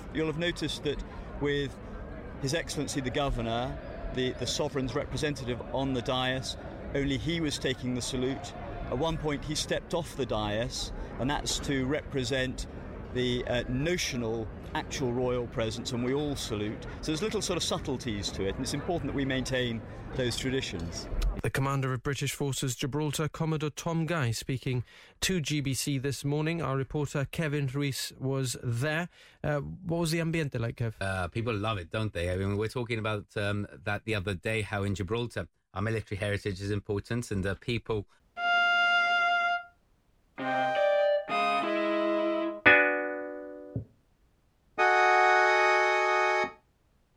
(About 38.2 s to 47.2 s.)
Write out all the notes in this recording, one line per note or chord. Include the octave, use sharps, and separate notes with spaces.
F5
C3 D#5 G5
D5
C#3 G#3 F5 D#6
G#3 E4 D#5
B3 D4 F#4 G#5
F#4 A4 D#5 F#5 G#5 D#6